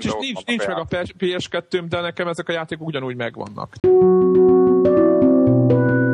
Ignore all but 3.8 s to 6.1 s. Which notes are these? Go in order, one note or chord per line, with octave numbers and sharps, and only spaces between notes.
F#4
F#3
C4
F#4
C4
B3
D5
E4
C4
B2
B4
C4